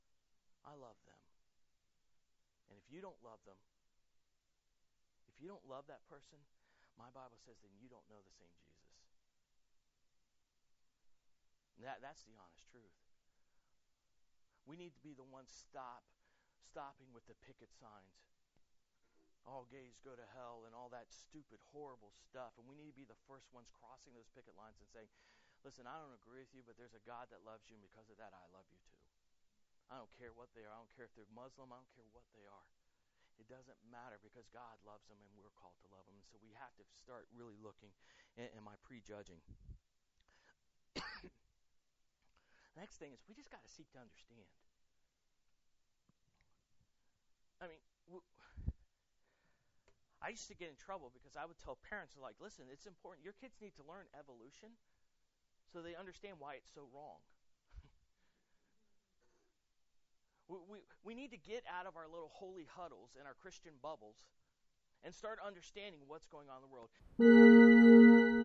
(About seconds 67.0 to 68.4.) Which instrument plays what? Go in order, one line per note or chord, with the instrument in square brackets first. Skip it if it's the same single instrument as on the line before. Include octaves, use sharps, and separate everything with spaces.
[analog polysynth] A#3 G#4 A#4 F#6 B6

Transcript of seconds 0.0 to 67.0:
I love them. And if you don't love them, if you don't love that person, my Bible says then you don't know the same Jesus. That, that's the honest truth. We need to be the ones stop stopping with the picket signs all gays go to hell and all that stupid, horrible stuff. And we need to be the first ones crossing those picket lines and saying, listen, I don't agree with you, but there's a God that loves you, and because of that, I love you too. I don't care what they are. I don't care if they're Muslim. I don't care what they are. It doesn't matter because God loves them and we're called to love them. So we have to start really looking. Am I prejudging? Next thing is we just got to seek to understand. I mean, I used to get in trouble because I would tell parents, like, listen, it's important. Your kids need to learn evolution so they understand why it's so wrong. We, we, we need to get out of our little holy huddles and our Christian bubbles and start understanding what's going on in the world.